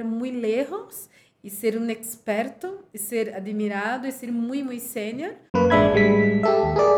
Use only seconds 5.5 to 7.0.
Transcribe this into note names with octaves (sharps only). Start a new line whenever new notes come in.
F#2 A#3 B4
A1 G#3 D4 E5 B5 G#6
A2 G3 G#3 B6
G4 A4 E5
D#2
G#4 A#4 D5